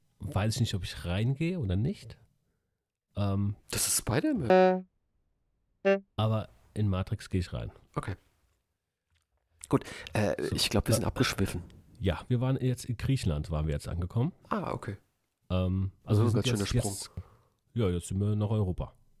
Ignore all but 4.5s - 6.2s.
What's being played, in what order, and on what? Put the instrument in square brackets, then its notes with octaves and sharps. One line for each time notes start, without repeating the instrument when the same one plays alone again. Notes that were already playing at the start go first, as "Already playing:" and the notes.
Already playing: [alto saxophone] F#3
G3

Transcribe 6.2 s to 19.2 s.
aber in Matrix gehe ich rein. Okay. Gut, äh, So. ich glaube, wir sind abgeschwiffen. Ja, wir waren jetzt in Griechenland, waren wir jetzt angekommen. Ah, okay. Ähm, Also wir ein ganz schöner jetzt, Sprung. Jetzt, ja, jetzt sind wir nach Europa.